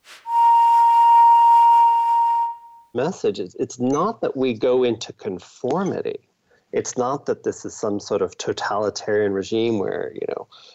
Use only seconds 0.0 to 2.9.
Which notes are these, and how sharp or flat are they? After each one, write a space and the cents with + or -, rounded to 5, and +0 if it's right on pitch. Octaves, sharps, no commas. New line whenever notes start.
A#5 +0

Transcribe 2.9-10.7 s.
message it's, it's not that we go into conformity it's not that this is some sort of totalitarian regime where, you know,